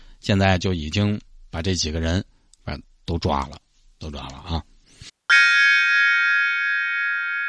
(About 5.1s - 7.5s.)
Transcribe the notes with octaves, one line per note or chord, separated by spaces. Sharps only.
F6 G6 G#6 A#6 C#7 D#7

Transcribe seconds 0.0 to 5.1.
现在就已经把这几个人反正都抓了，都抓了啊。